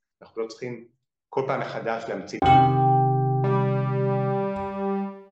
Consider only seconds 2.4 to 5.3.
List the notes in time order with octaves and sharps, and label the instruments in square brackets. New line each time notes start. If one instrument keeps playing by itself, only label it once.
[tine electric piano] C3 D#3 G4 [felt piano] G5
[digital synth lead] G3